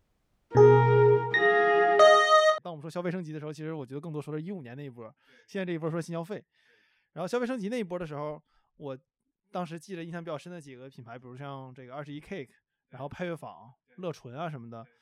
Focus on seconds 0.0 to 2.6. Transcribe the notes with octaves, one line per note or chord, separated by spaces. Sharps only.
B2 G#4 A#4
G#4 F5 A#6
D#5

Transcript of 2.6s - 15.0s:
当我们说消费升级的时候，其实我觉得更多说的是一五年那一波，现在这一波说新消费。然后消费升级那一波的时候，我。当时记得印象比较深的几个品牌，比如像这个二十一 Cake，然后派乐坊、乐纯啊什么的，